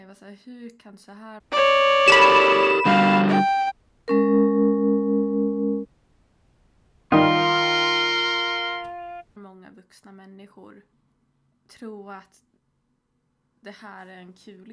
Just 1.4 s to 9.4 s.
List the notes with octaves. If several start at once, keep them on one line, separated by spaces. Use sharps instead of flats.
C#5 D5
G4 A4 A#4 B5 E7
D3 G3 F#4 F5
G5
G#3 C#4 A#4
D#3 G3 D#4 F4 A#4 C6